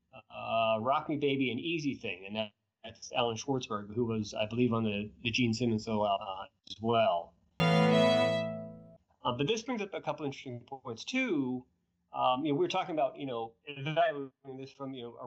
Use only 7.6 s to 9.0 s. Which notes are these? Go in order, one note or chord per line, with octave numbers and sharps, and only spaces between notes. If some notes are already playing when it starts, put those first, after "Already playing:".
Already playing: A2 E3 B3 F5
E5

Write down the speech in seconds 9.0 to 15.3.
Uh, but this brings up a couple interesting points too. Um, you know, we are talking about, you know, evaluating this from, you know, a